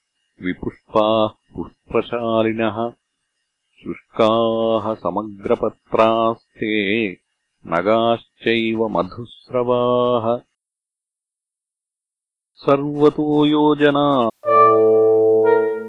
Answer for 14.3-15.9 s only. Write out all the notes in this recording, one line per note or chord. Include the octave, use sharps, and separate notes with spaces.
A2 A3 D5
A#4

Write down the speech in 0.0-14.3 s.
विपुष्पाः पुष्पशालिनः शुष्काः समग्रपत्रास्ते नगाश्चैव मधुस्रवाः सर्वतो योजना